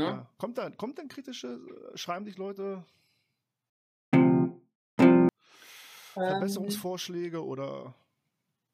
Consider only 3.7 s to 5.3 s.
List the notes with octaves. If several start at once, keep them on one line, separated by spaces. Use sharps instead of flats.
D2 C3 F3
C2 C3 F3